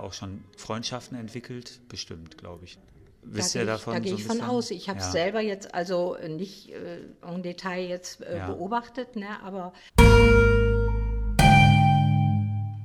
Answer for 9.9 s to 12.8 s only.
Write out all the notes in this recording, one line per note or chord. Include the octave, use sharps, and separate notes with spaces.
G#1 A#3 A#4
G#2 D3 G5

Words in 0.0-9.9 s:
da auch schon Freundschaften entwickelt? Bestimmt, glaube ich. Wisst da ihr gehe davon? Ich, da gehe so ich von aus. Ich habe es Ja. selber jetzt also nicht äh, en Detail jetzt äh, Ja. beobachtet, ne, aber